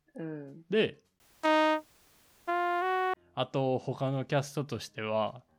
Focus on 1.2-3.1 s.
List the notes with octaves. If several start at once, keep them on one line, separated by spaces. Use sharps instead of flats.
D#4
F4
F#4